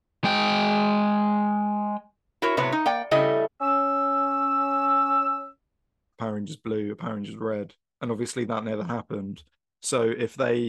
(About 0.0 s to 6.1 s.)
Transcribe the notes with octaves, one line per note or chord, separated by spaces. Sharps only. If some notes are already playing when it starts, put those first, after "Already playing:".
G#3 G5
E4 F#4 A#4 C#5
A2 C3 F#3 B3 B4 C#5
D#4
A#3 D5 G5
C#3 G3 A3 E4 D#5
C#4 E6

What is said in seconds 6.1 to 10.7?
a Power Rangers Blue, a Power Rangers Red, and obviously that never happened. So if they,